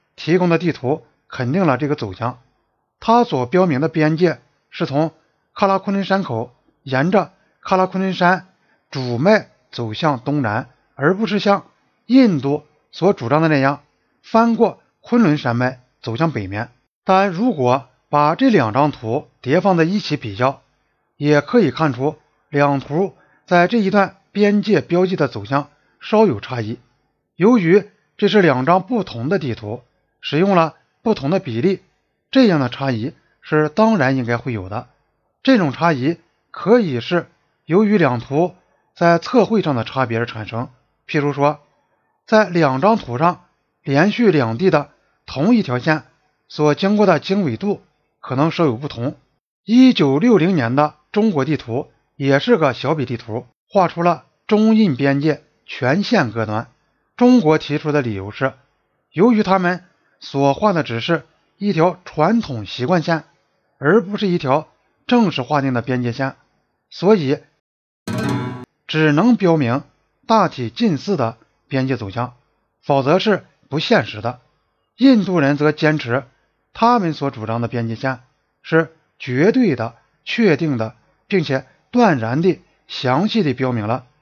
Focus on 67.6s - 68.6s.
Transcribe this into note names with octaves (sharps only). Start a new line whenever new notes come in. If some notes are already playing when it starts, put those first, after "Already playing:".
A#2
B2
A3
C#3
B2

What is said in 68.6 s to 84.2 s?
只能标明大体近似的边界走向，否则是不现实的。印度人则坚持，他们所主张的边界线是绝对的、确定的，并且断然地、详细地标明了